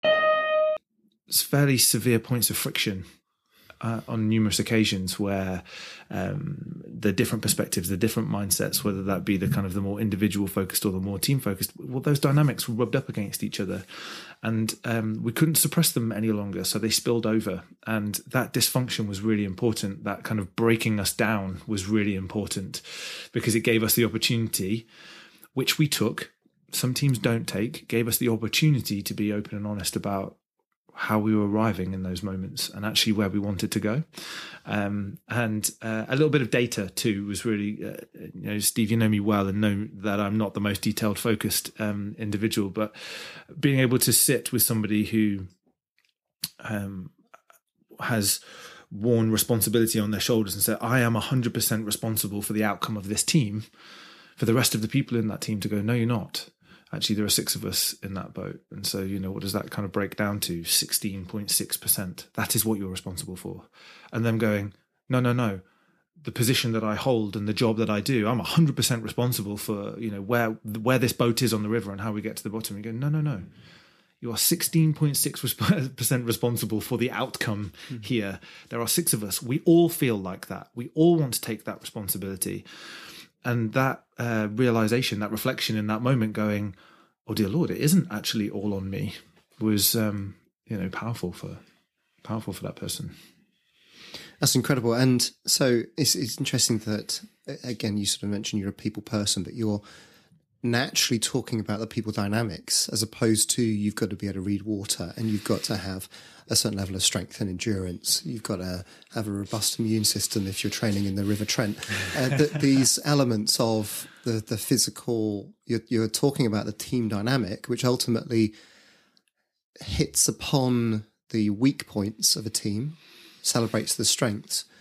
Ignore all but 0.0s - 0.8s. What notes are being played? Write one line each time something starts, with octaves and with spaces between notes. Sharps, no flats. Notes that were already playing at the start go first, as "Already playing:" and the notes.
D#5